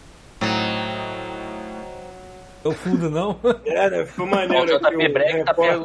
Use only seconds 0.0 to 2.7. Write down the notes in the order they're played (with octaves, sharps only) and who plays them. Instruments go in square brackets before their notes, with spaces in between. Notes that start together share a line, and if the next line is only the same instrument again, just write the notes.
[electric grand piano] A2 A6 [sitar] F#3 [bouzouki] C4 D#4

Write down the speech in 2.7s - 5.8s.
O fundo não. É, né? Ficou maneiro. O aqui, JP Breck tá repórter.